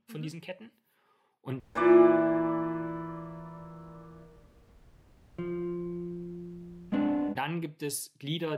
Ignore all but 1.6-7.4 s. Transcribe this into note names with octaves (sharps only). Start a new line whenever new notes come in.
A#2 E3 B4 D5
F3
G#3 B3 C4 D4